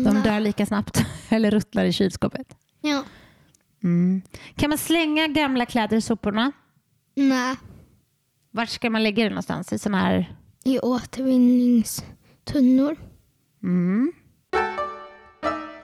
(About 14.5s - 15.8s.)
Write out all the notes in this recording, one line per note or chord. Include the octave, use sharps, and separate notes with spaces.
F#4 A4 G5 A5
D5
D#4 D5 E5 E6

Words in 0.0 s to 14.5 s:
De dör lika snabbt eller ruttnar i kylskåpet. Ja. Mm. Kan man slänga gamla kläder i soporna? Nej. Vart ska man lägga det någonstans? I såna här... I återvinningstunnor. Mm.